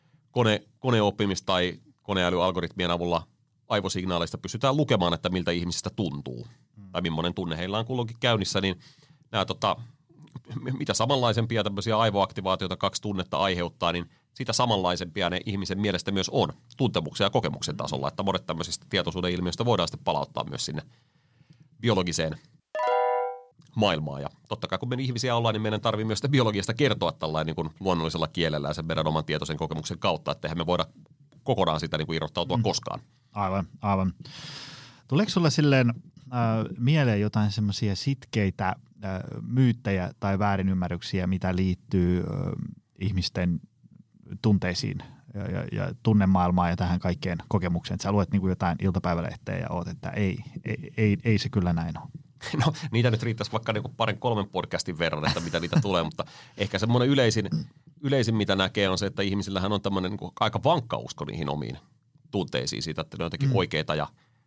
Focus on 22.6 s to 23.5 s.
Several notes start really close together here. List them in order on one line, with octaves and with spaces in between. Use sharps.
D#5 B5 F#5 B4 G5